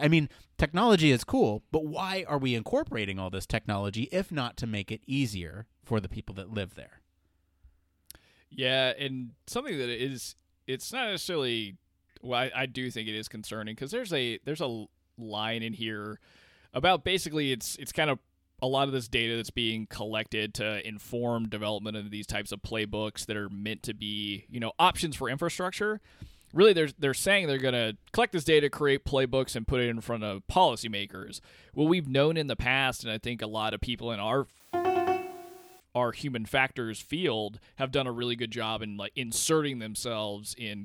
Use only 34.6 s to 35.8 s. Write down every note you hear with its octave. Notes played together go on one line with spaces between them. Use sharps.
F4
F#4
F4
F#4